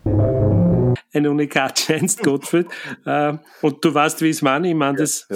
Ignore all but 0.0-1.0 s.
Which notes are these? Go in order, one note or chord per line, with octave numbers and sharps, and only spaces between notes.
G#2
C3
G#2
F3
B2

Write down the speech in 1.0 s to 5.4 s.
ein Unikat scheinst, Gottfried. Äh, Und du weißt, wie ich es meine, ich meine das ja.